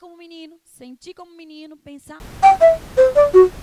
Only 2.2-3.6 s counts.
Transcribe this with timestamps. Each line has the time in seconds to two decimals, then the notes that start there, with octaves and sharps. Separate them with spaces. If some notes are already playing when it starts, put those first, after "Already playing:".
2.43 G5
2.61 E5
2.97 C5
3.16 D5
3.34 F#4